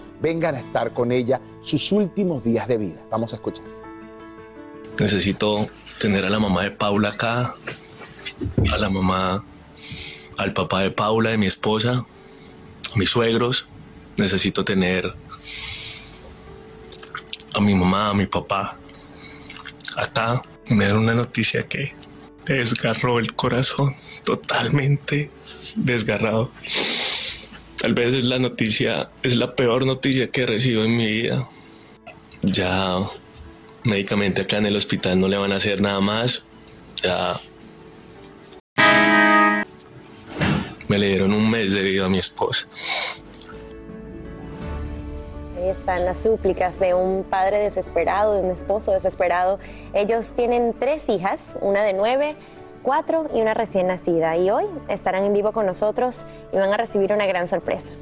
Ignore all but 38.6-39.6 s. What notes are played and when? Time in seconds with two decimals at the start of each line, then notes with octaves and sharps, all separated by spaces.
38.78 G#3 D#4 E4